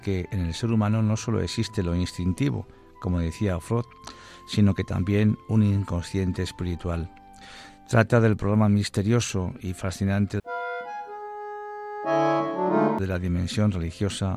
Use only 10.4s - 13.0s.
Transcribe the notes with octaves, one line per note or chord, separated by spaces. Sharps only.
B4 F5
G#5
G#4
D3 E4 C#5 D#5 E5 G#5
F#3 D4
D3 G#3 A3 D#4 F4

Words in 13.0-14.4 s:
de la dimensión religiosa